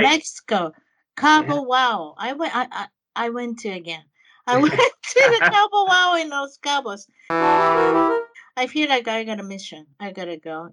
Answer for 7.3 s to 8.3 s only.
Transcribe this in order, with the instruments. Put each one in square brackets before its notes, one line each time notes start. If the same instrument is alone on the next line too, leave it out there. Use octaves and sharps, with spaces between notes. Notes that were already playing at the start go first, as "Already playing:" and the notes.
Already playing: [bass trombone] E3
[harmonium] D4 F#4
E4 G4
F#4 A#4
E4 G4
A#4